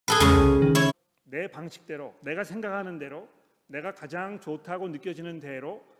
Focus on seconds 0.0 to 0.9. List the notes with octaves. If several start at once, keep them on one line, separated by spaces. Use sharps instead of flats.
G#4 A4 B4
E2 C#3 G#3 C#4
C2
D#3
E4 C#5